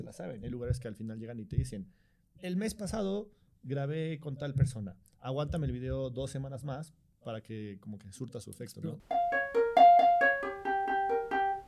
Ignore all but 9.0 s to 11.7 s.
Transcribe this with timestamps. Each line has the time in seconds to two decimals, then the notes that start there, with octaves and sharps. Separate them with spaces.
9.11 F5
9.32 C#5
9.54 A#4
9.77 F5
9.99 F5
10.21 C#5
10.43 G4
10.65 G4
10.88 G4
11.09 A#4
11.31 G4